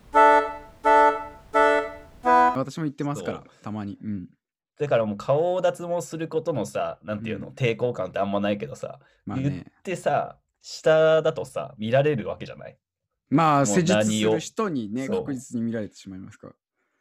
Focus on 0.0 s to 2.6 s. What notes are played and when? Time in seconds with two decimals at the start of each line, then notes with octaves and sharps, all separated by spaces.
0.14 D4 A4 E5
0.85 D4 A4 E5
1.54 D4 A4 E5
2.24 B3 E4 B4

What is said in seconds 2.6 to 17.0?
私も言ってますからたまに。うん。だからもう顔を脱毛することのさ、なんていうん抵抗感ってあんまないけどさ、言っまあね。てさ、下だとさ、見られるわけじゃない？まあ施術する人にね、確実に見られてしまいますから。